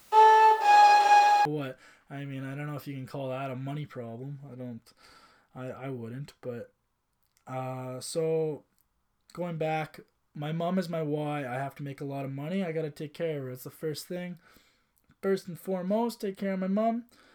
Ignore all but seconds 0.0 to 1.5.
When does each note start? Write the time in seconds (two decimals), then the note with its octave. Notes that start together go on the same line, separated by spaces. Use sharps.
0.14 A4
0.62 G#5
1.04 G#5